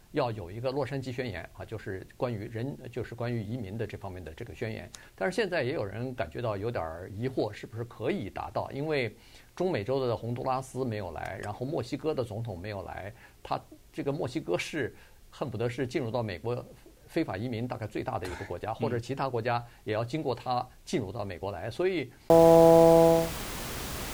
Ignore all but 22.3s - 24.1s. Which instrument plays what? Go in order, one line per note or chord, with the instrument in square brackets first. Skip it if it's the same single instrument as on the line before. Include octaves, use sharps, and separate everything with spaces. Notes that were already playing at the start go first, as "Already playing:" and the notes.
Already playing: [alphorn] E3